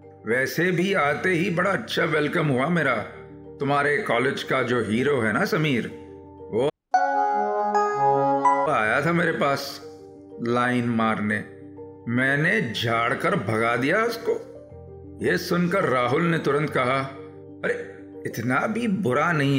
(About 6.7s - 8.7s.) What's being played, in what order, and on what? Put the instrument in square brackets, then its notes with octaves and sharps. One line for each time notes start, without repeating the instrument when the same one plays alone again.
[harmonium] C#4 [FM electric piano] F#5
[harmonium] G#4
G#3
G#4
[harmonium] G#4 [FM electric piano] G#5
[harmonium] C#3
C#4
C#4
[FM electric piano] B5